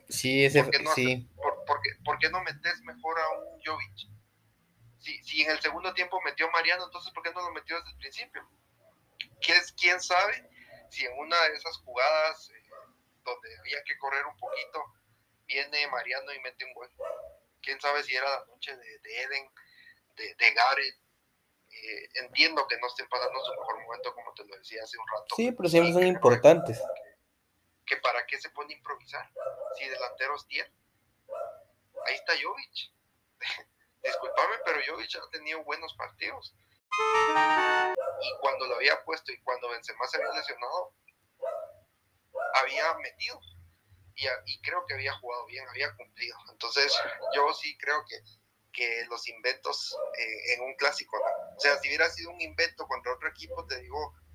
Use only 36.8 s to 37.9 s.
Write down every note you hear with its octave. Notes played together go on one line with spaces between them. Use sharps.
C6 D#6
A4
A#5 D6
D#4
G5 A#5
A#5
F#4 F#5 A5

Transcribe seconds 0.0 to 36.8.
Sí, ese, ¿Por qué no, sí. por, qué, no metes mejor a un Jovic? Si, si en el segundo tiempo metió Mariano, entonces ¿por qué no lo metió desde el principio? ¿Quién sabe si en una de esas jugadas eh, donde había que correr un poquito, viene Mariano y mete un gol? ¿Quién sabe si era la noche de, de Eden? De, de Gareth. Eh, entiendo que no estén pasando su mejor momento, como te lo decía hace un rato. Sí, pero siempre son importantes. Que, para qué se pone a improvisar si delanteros tiene. Ahí está Jovic. Disculpame, pero Jovic ha tenido buenos partidos.